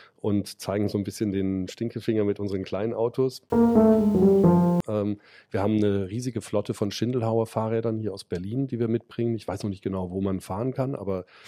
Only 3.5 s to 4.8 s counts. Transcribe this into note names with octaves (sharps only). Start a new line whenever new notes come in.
A#3
A3
G#3
F#3
G3
F3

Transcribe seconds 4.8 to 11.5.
Ähm, wir haben eine riesige Flotte von Schindelhauer Fahrrädern hier aus Berlin, die wir mitbringen. Ich weiß noch nicht genau, wo man fahren kann, aber